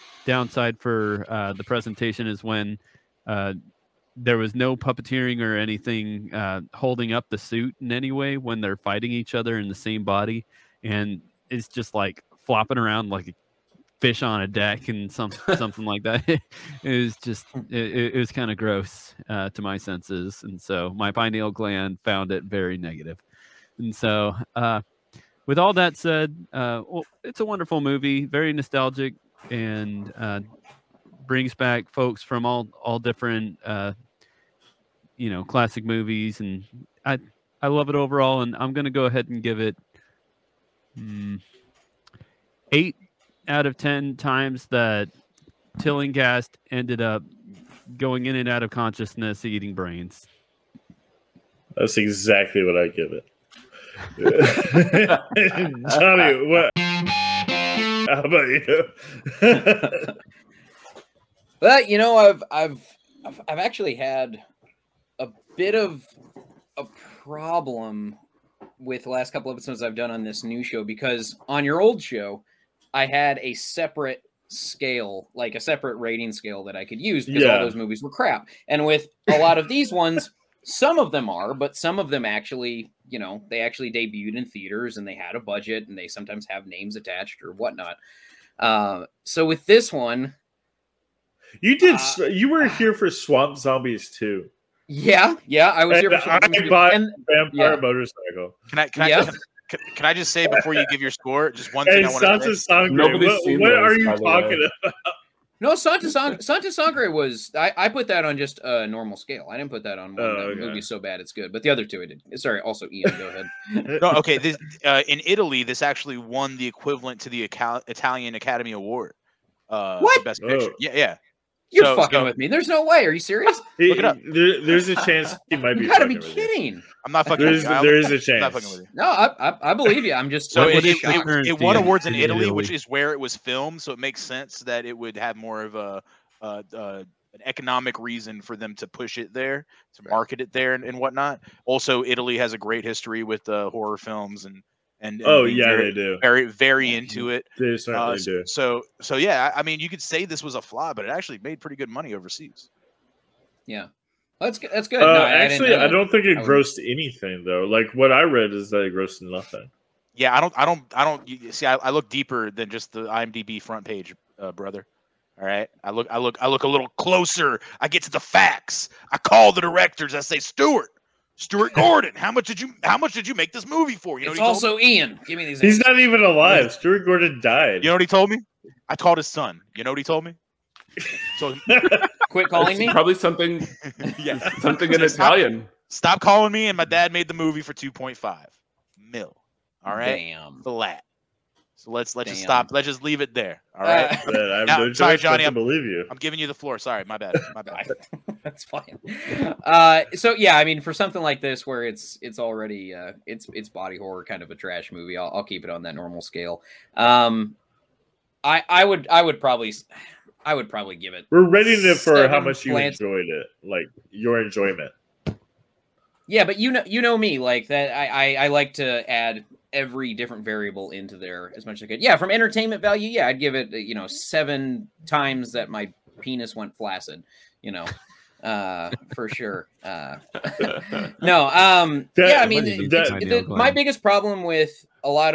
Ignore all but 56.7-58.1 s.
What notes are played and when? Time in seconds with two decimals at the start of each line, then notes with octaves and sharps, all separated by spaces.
56.77 F3
57.07 G2 G#5
57.49 C4 F4
57.77 A3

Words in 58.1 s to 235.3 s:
How about you? But you know, I've I've I've, I've actually had a bit of a problem with the last couple of episodes I've done on this new show because on your old show, I had a separate scale, like a separate rating scale that I could use because Yeah. all those movies were crap. And with a lot of these ones, some of them are, but some of them actually, you know, they actually debuted in theaters and they had a budget and they sometimes have names attached or whatnot. Uh, so with this one, You did. you were here for Swamp Zombies too. yeah, yeah, I was here And for I something- bought and Vampire yeah. Motorcycle. Can I can I Yeah. can, can I just say before you give your score, just one thing And I want to Santa say? Nobody's What, seen what those, are you talking about? No, Santa Sang- Santa Sangre was I, I put that on just a normal scale. I didn't put that on one Oh, that okay. movie's so bad it's good. But the other two I did. Sorry, also Ian, go ahead. No, okay. This uh, in Italy, this actually won the equivalent to the Acal- Italian Academy Award. Uh, What? For best picture. Oh. Yeah, yeah. You're So- fucking so- with me. There's no way. Are you serious? Look it up. There- there's a chance he might be. You gotta be fucking you. kidding. I'm not fucking. There's, with you. I- there is a I'm not chance. with you. No, I, I, I believe you. I'm just So it, it, it it, won in- awards in in Italy, Italy? which is where it was filmed. So it makes sense that it would have more of a, uh uh an economic reason for them to push it there, to market it there, and, and whatnot. Also, Italy has a great history with uh, horror films and and, and Oh yeah, very, they do. very very into it. They Uh, certainly do. so so yeah, I I mean, you could say this was a flaw, but it actually made pretty good money overseas. yeah. That's good. That's good. Uh, no, I actually, know I don't think it I would- grossed anything though. Like what I read is that it grossed nothing. Yeah, I don't, I don't, I don't. You, see, I, I look deeper than just the IMDb front page, uh, brother. All right, I look, I look, I look a little closer. I get to the facts. I call the directors. I say, Stuart, Stuart Gordon, how much did you, how much did you make this movie for? You know, It's what he also Ian. Give me these. He's answers. not even alive. Stuart Gordon died. You know what he told me? I called his son. You know what he told me? So Quit calling me. Probably something yeah, something in Stop- Italian. Stop calling me. And my dad made the movie for two point five mil. All right, Damn. flat. So let's let's just stop. Let's just leave it there. All right. Uh, Man, I have Now- no sorry, Johnny, I'm- believe you. I'm giving you the floor. Sorry, my bad. My bad. That's fine. Uh, so yeah, I mean, for something like this, where it's it's already uh, it's it's body horror kind of a trash movie, I'll, I'll keep it on that normal scale. Um, I I would I would probably I would probably give it. We're rating it for how much you plants- enjoyed it, like your enjoyment. Yeah, but you know you know me like that. I, I I like to add every different variable into there as much as I could. Yeah, from entertainment value, yeah, I'd give it you know seven times that my penis went flaccid. You know, uh, for sure. Uh, no, um, That- yeah, I mean, it- it, the- my biggest problem with a lot